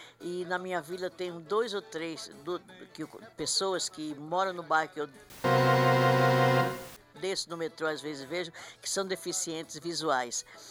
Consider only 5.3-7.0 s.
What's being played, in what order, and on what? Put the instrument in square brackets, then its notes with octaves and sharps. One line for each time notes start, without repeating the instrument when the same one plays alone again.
[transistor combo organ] C3 F#3 B3 F4 A#4 C5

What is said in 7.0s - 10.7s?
desço no metrô às vezes vejo que são deficientes visuais